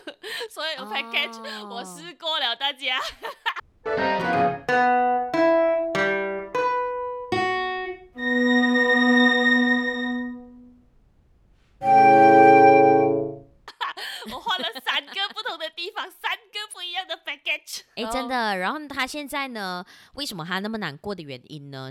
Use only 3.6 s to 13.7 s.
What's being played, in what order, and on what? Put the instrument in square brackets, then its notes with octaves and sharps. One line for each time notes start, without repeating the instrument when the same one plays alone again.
[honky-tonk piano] A4 D5 E5 [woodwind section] B4 A5
[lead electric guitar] G3 [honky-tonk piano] C4 G6 [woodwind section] D#5 F5 A#5
[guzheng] C#3 A#3 [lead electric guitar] F3 [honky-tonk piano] B3 F#4 [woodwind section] E4 B4
[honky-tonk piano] A1 C#3 D#7 [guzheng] F#3 [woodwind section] A#3 C#4 G#4
[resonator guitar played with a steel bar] B3
E4
G3
B4
[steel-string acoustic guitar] F#4
[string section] B3 A#6
[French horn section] A2 C#3 C#5 [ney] G5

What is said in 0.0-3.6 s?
所以有 package、哦、我试过了，大家，